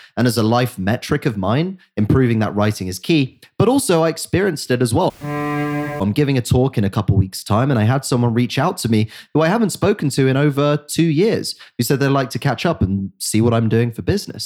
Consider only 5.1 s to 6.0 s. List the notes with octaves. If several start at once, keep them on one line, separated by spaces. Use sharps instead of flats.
D3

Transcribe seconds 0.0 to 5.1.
And as a life metric of mine, improving that writing is key. But also, I experienced it as well.